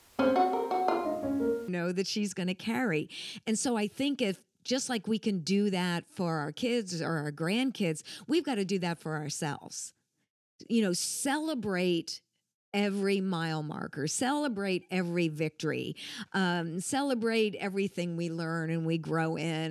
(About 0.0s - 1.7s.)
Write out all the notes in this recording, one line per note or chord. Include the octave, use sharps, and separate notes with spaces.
C4 C#4 C5
F#4
A#4
F#4
F4
D#4 D#5
C#4 C#5
A#3 A#4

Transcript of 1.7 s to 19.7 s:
know, that she's going to carry. And so I think if just like we can do that for our kids or our grandkids, we've got to do that for ourselves. You know, celebrate every mile marker, celebrate every victory, um, celebrate everything we learn and we grow in.